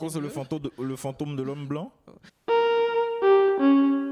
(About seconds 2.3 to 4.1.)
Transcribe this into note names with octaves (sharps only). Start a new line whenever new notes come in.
A#4
G4
C#4